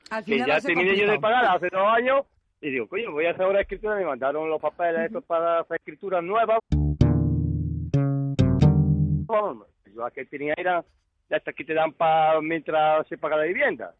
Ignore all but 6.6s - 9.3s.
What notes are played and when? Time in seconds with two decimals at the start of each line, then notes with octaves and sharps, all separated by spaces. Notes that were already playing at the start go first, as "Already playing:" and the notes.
6.72 D2
7.01 E2 A#2 D3
7.94 C#3
8.39 G#1 F#2 C3
8.61 E2 D3 D#3 G3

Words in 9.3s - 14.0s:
Vamos, yo las que tenía eran estas que te dan para mientras se paga la vivienda.